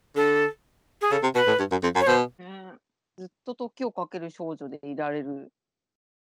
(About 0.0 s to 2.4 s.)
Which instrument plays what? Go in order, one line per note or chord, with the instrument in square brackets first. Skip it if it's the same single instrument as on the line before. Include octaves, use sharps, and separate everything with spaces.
[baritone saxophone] D3 [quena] A4
[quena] G#4
[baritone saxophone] C#3 [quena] A4
[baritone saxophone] C3
[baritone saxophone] B2 [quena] B4
[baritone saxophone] A2
G2
F#2
F2
F#2
[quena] C#5
[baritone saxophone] B2 [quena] C5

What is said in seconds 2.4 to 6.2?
ねずっと時をかける少女でいられる